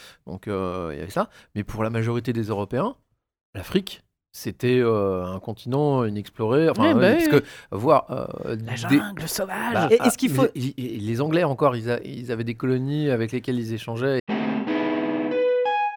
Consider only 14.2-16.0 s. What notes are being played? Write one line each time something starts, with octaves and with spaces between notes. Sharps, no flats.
A3 A#3 C4 F#4 G4 A#4
B3 D#4 E4 G#4
B4
G#5